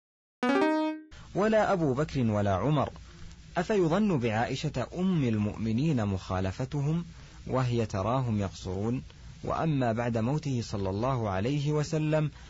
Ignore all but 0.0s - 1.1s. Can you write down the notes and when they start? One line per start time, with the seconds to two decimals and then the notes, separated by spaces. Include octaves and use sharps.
0.43 B3
0.49 C#4
0.55 G4
0.61 D#4